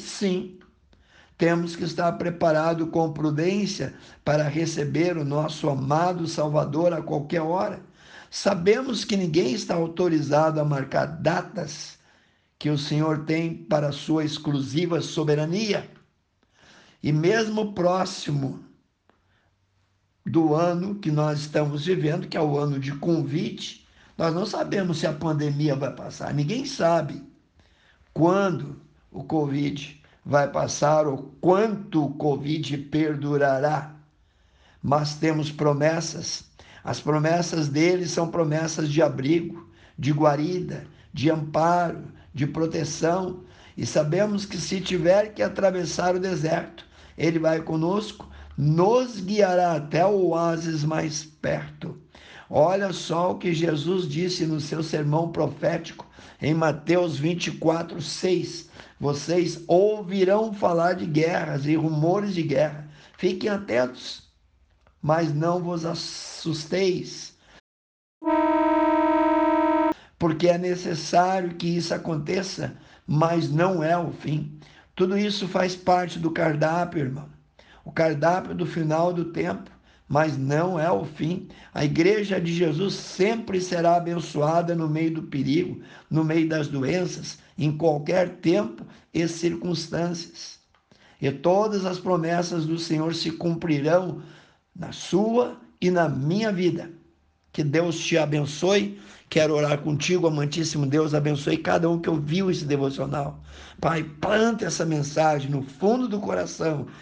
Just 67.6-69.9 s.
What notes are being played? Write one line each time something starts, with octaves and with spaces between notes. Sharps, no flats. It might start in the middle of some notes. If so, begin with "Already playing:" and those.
D#4 E4